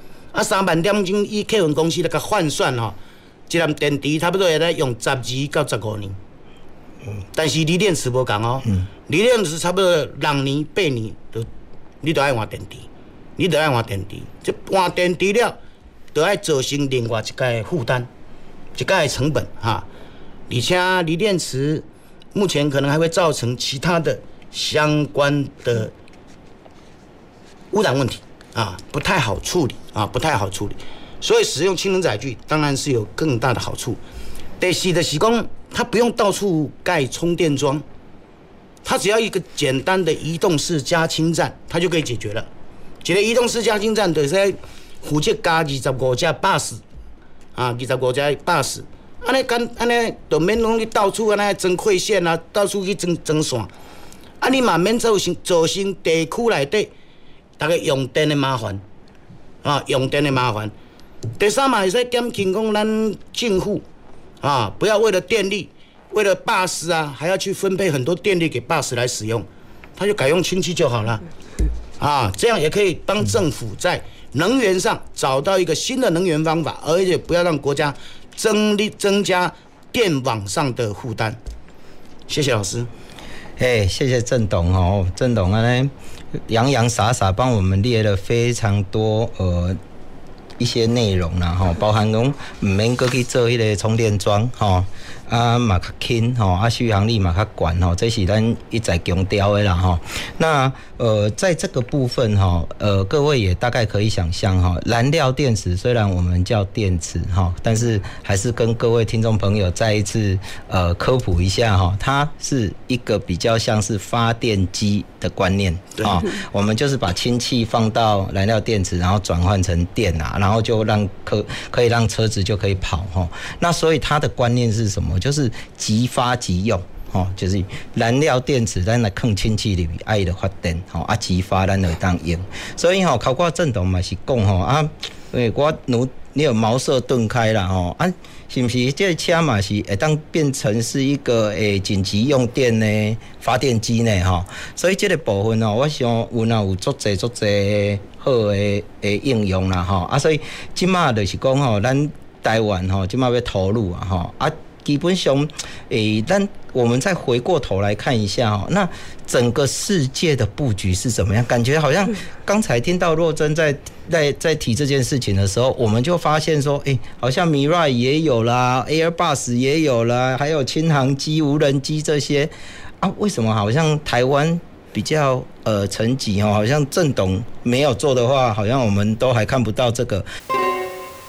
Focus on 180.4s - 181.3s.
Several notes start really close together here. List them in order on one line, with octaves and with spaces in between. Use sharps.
C5 G4 F#4 C#5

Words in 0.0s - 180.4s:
啊，三万点钟以客运公司来个换算吼，一粒电池差不多会来用十二到十五年。嗯，但是锂电池无共哦，锂电池差不多六年八年都，你都爱换电池，你都爱换电池，这换电池了，都爱造成另外一个负担，一个成本哈，而且锂电池目前可能还会造成其他的相关的污染问题啊，不太好处理啊，不太好处理，所以使用氢能载具当然是有更大的好处。第四的施工，它不用到处盖充电桩，它只要一个简单的移动式加氢站，它就可以解决了。一个移动式加氢站就是负责加二十五架巴士，啊，二十五架巴士，安尼干安尼就免拢你到处安尼装馈线啊，到处去装装线，啊，你嘛免造成造成地区内底大家用电的麻烦，啊，用电的麻烦。第三嘛，会使减轻讲咱政府。啊！不要为了电力，为了巴士啊，还要去分配很多电力给巴士来使用，他就改用氢气就好了。啊，这样也可以帮政府在能源上找到一个新的能源方法，而且不要让国家增力增加电网上的负担。谢谢老师。哎，谢谢郑董哦，郑董啊，洋洋洒洒帮我们列了非常多呃。一些内容啦，吼，包含讲唔免过去做迄个充电桩，吼，啊，嘛较轻，吼，啊，续航力嘛较悬，吼，这是咱一再强调的啦，吼。那呃，在这个部分，哈，呃，各位也大概可以想象，哈，燃料电池虽然我们叫电池，哈，但是还是跟各位听众朋友再一次呃科普一下，哈，它是一个比较像是发电机的观念，啊，我们就是把氢气放到燃料电池，然后转换成电啊，然后就让可可以让车子就可以跑哈。那所以它的观念是什么？就是即发即用，哦，就是燃料电池在那坑氢气里面爱的发电，吼啊即发咱就当用。所以吼，考过郑董嘛是讲吼啊，诶，我努你有茅塞顿开了吼啊，是不是？这个车嘛是会当变成是一个诶紧急用电呢发电机呢哈。所以这个部分哦，我想有那有足侪足侪。好诶诶应用啦吼啊，所以即马就是讲吼，咱台湾吼即马要投入啊吼啊，基本上诶，但我们再回过头来看一下哦，那整个世界的布局是怎么样？感觉好像刚才听到若真在 在在提这件事情的时候，我们就发现说，诶，好像 Mirai 也有啦，Airbus 也有啦，还有轻航机、无人机这些 啊，为什么好像台湾？比较呃层级哦，好像郑董没有做的话，好像我们都还看不到这个。